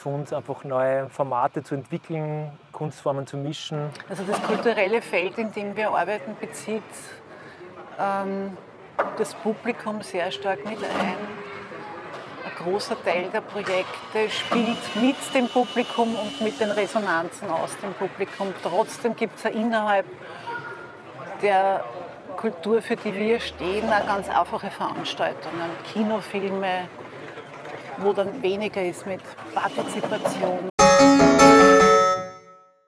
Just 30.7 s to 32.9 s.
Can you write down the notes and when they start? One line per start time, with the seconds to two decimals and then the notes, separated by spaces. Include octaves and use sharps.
30.79 F#3 G#4
30.99 C#4
31.20 E2
31.39 C#4 A4
31.59 F#3
31.80 F#3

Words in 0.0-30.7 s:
für uns, einfach neue Formate zu entwickeln, Kunstformen zu mischen. Also das kulturelle Feld, in dem wir arbeiten, bezieht ähm, das Publikum sehr stark mit ein. Ein großer Teil der Projekte spielt mit dem Publikum und mit den Resonanzen aus dem Publikum. Trotzdem gibt es ja innerhalb der Kultur, für die wir stehen, auch ganz einfache Veranstaltungen, Kinofilme, wo dann weniger ist mit Partizipation.